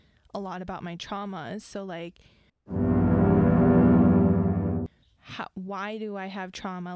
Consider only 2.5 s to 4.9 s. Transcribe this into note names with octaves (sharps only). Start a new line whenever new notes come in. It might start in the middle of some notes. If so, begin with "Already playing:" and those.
A#1 E2 G2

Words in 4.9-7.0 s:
how, why do I have trauma?